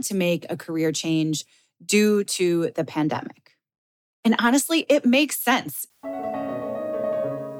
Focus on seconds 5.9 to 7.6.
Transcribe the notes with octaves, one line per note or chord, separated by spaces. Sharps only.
C#4 E5
F#5
A3 E5
C#4 D#5
B2 D#5
A3 C#5
D#4 D#5
A3 C#5
D#5
A3 C#5
C#3 D#5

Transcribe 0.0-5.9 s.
to make a career change due to the pandemic. And honestly, it makes sense.